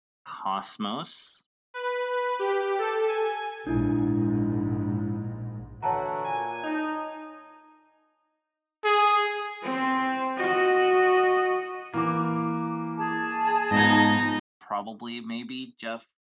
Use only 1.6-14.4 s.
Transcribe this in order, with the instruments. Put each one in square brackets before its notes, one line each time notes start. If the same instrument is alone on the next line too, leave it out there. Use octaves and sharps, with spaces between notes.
[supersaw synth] B4
G4
A4
G#5
[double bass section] A#1 G#2 [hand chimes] D4 E4
[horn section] D3 E3 F#4 [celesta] C#5 A5 A#5
[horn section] A#2 G#5
D#4
[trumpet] G#4
[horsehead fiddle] C4 C5
F#4 D#5
[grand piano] E3 D6 [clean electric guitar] A#3
[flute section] G#4 A5
[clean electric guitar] G#2 F3 [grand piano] B3 [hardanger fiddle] D#4 D#5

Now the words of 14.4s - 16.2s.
Probably, maybe Jeff,